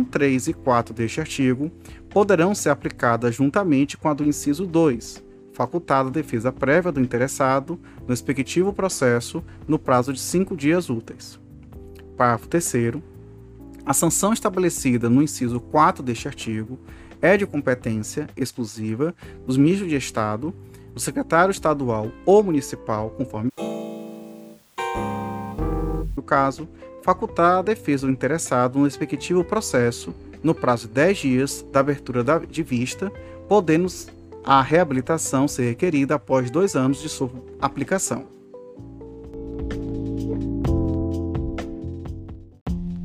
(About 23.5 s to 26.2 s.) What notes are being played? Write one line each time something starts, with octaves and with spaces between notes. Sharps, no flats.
E3 G3 A3
F#4 A#4 B4 G5 A#5 C6
C#2 G#2 C#3 F3 F#3
F#1 E2 D#3 E3 G4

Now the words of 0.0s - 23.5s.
3 e 4 deste artigo poderão ser aplicadas juntamente com a do inciso 2, facultada a defesa prévia do interessado no respectivo processo no prazo de cinco dias úteis. Parágrafo 3. A sanção estabelecida no inciso 4 deste artigo é de competência exclusiva dos ministros de Estado, do secretário estadual ou municipal, conforme